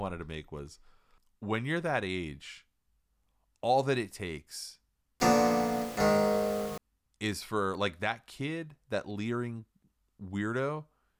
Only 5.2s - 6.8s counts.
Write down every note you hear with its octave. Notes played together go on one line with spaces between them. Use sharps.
A#2 D3 F3 A#3 B3
G#2 D#3